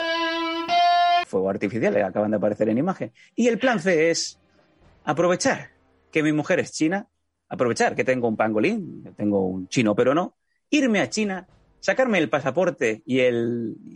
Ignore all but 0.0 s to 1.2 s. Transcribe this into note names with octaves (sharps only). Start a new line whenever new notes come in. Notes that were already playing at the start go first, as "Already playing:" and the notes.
Already playing: E4
F4